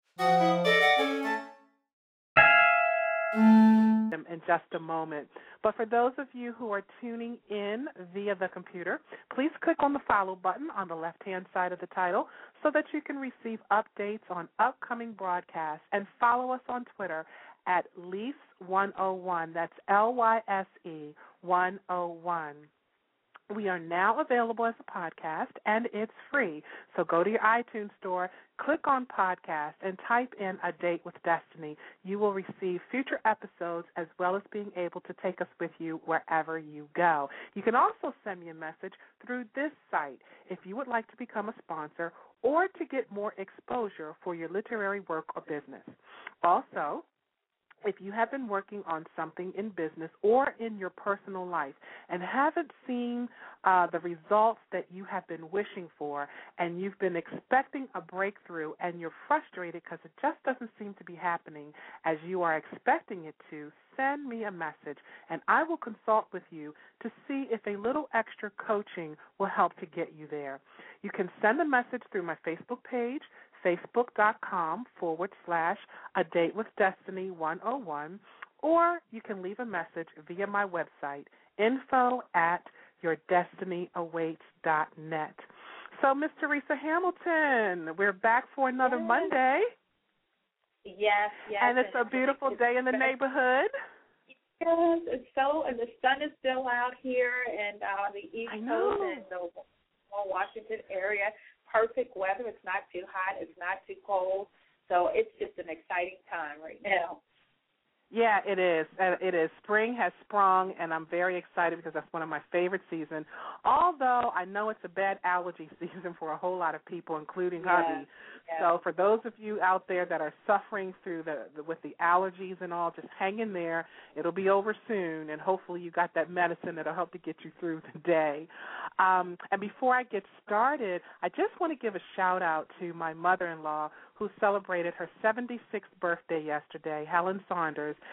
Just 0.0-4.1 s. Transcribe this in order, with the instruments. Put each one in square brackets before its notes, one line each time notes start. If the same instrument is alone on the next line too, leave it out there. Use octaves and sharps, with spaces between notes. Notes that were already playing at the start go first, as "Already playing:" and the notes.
[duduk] F3 [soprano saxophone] F#4 [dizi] F#5 [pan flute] D#6
[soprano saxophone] E4
[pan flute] A4 [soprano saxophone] D5 [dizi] D#5
[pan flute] F#5
[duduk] C#4 [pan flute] A4 [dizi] G#5
[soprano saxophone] A3 [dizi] A5
[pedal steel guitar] E5 F5 G#5
[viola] A3